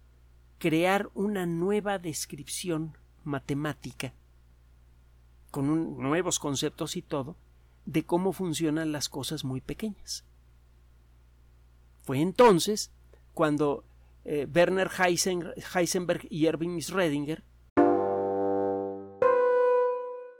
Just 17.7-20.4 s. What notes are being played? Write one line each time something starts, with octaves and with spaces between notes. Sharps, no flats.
G2 D4 F4
B4 C5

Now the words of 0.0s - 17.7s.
crear una nueva descripción matemática con nuevos conceptos y todo de cómo funcionan las cosas muy pequeñas. Fue entonces cuando eh, Werner Heisenberg y Erwin Schrödinger